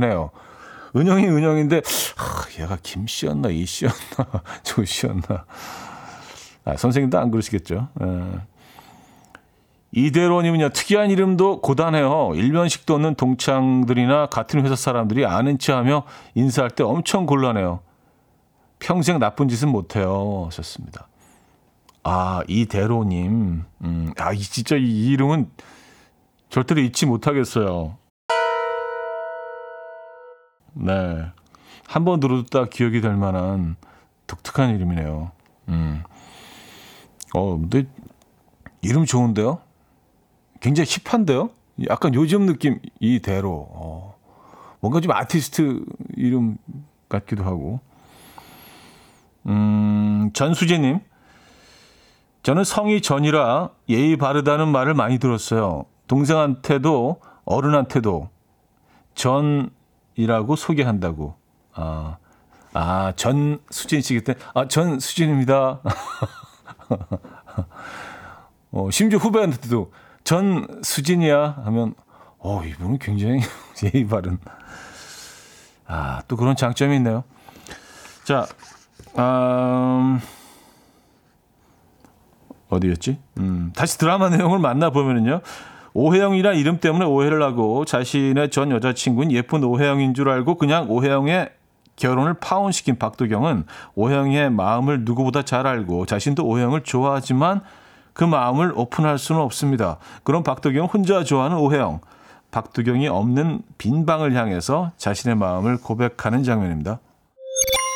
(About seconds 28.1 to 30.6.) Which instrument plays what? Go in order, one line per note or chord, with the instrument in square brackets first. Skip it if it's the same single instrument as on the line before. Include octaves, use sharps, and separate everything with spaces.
[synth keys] A#4 B4 E5 F#6